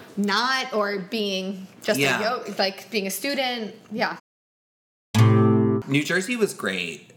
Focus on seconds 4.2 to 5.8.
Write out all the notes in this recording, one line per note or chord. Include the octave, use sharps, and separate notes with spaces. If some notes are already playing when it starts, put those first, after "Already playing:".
A2 C3